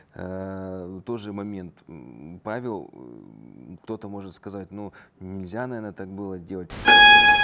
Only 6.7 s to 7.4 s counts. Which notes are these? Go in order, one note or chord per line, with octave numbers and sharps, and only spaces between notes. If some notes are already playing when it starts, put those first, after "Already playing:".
G#5